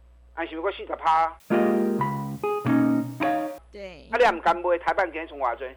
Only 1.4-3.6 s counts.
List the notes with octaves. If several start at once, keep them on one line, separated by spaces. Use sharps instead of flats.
G#3 A#3 F4 G4 D5 D#5
C#2 B5
G#4
B2 D3 A#3 C#4 D#4
D#4 E4 G#4 C#5 F5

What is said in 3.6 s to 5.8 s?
对。啊，你也唔敢买台半，今天从偌济？